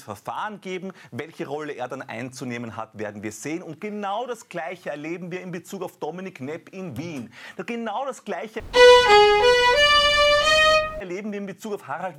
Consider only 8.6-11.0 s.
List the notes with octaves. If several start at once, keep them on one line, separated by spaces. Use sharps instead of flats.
B4
G#4
B4
D5
D#5